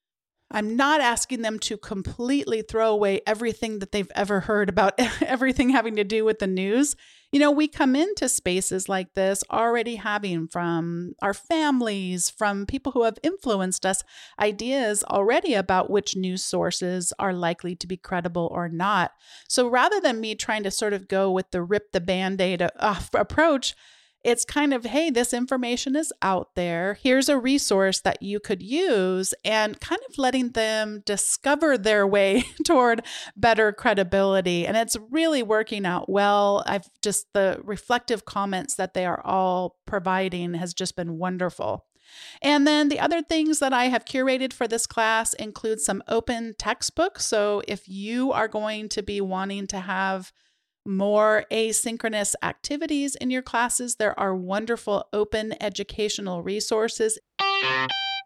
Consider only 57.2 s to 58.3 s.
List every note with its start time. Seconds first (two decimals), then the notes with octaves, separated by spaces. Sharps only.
57.41 G4
57.63 C3
57.91 G5